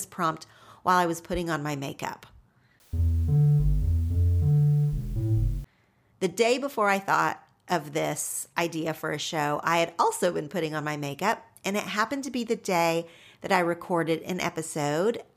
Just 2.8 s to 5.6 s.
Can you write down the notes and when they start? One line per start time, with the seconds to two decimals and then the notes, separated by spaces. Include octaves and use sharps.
2.93 E2
3.28 D3
3.59 G1
3.81 E2
4.10 F2
4.42 D3
4.92 E1
5.16 A2
5.36 F#1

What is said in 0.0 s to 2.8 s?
prompt while I was putting on my makeup.